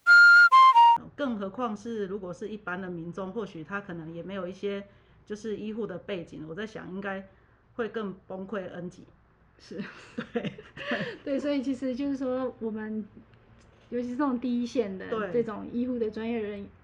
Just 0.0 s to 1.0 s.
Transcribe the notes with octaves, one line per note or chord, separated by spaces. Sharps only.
F6
C6
A#5